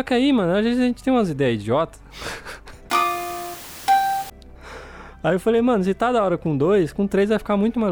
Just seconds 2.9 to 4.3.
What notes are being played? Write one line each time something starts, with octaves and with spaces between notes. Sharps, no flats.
F4 D6 D#6
G5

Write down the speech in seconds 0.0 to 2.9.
que aí, mano, às vezes a gente tem umas ideias idiota.